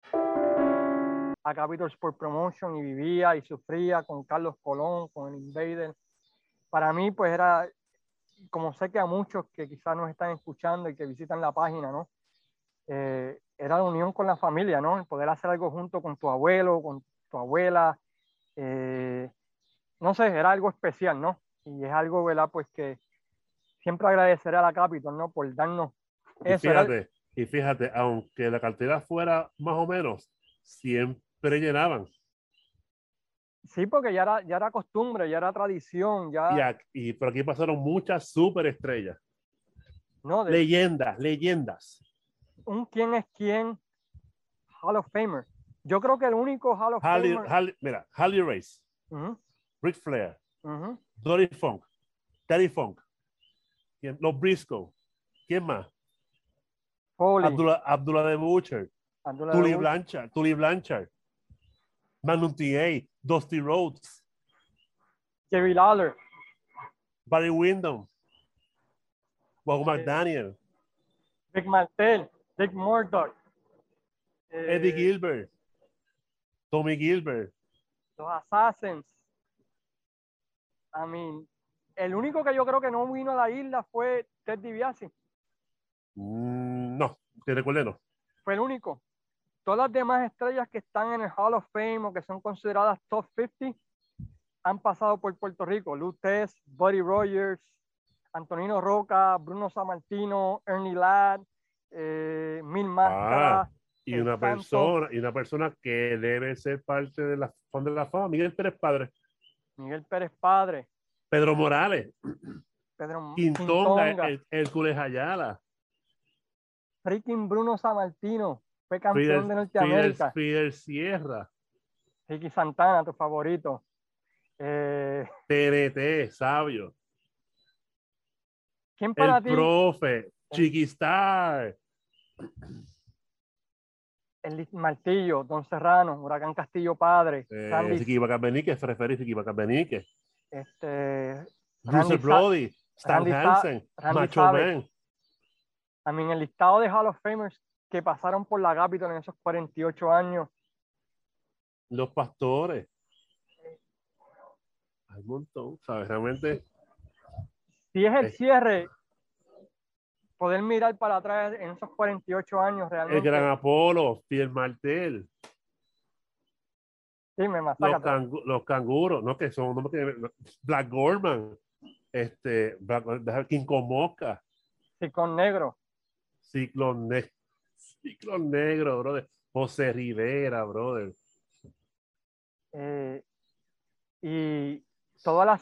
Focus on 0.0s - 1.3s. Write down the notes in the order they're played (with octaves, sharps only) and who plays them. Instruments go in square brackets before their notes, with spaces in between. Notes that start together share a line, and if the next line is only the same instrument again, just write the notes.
[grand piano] E4 G4
D4 F4
C#4 E4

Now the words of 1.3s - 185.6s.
a Capitol Sport Promotion y vivía y sufría con Carlos Colón, con el Invader. Para mí, pues era, como sé que a muchos que quizás nos están escuchando y que visitan la página, ¿no? Eh, era la unión con la familia, ¿no? El poder hacer algo junto con tu abuelo, con tu abuela. eh, no sé, era algo especial, ¿no? Y es algo, ¿verdad? Pues que siempre agradeceré a la Capitol, ¿no? Por darnos Y eso. era- fíjate, y fíjate, aunque la cartera fuera más o menos, siempre llenaban. Sí, porque ya era, ya era costumbre, ya era tradición, ya, Y, por aquí pasaron muchas superestrellas, ¿no? De leyendas, leyendas. un quién es quién Hall of Famer. Yo creo que el único Hall of Famer. Harley- mira, Harley Race, Ujú, Ric Flair, ujú. Dory Funk, Terry Funk, los Briscoe, ¿quién más? Foley, Abdullah, Abdullah the Butcher, Abdullah Tully Dawud, Blanchard, Tully Blanchard, Magnum TA, Dusty Rhodes, Jerry Lawler, Barry Windham, Bob Eh, McDaniel, Rick Martel, Rick Murdoch, eh, Eddie Gilbert, Tommy Gilbert, los Assassins. I mean, el único que yo creo que no vino a la isla fue Ted DiBiase. Mm, que recuerde no. Fue el único. Todas las demás estrellas que están en el Hall of Fame o que son consideradas top 50 han pasado por Puerto Rico. Lou Tess, Buddy Rogers, Antonino Roca, Bruno Sammartino, Ernie Ladd, eh, Mil Máscaras. Y una persona, y una persona que debe ser parte de la Fondo de la Fama, Miguel Pérez Padre, Miguel Pérez Padre, Pedro Morales, Pedro Quintonga, Quintonga, el, Hércules Ayala, freaking Bruno Sammartino, fue campeón de Norteamérica. Fidel Sierra, Ricky Santana, tu favorito. Eh, TNT, Sabio, ¿Quién para el ti? profe, Chiquistar, El Martillo, Don Serrano, Huracán Castillo Padre, eh, referí Ricky Bacabenique, este, Sa- Brody, Stan Hansen, Randy Macho. Man, a mí en el listado de Hall of Famers que pasaron por la Capitol en esos 48 años, los pastores. Hay un montón, ¿sabes? Realmente si es el cierre, poder mirar para atrás en esos 48 años el realmente, gran Apolo, Pierre Martel, sí, me los, cangu- los canguros, no que son no, que- Black Gorman, este, Black, King Mosca, Sí, con negro. Ciclón, Ne- Ciclón Negro, brother, José Rivera, brother. eh, y todas las